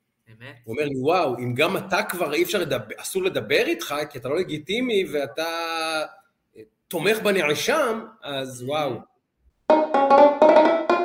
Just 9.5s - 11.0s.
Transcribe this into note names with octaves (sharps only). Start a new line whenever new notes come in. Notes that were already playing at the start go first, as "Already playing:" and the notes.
D#4
C#4
C#4
D4
D#4
E4
D#4
E4
F4